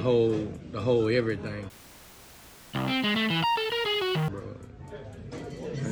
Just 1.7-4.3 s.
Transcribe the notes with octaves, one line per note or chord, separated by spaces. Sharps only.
C2
C4
G#3
A3
E3
A#5
A4
A#4
G#4
F#4
D#3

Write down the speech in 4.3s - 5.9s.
bro, I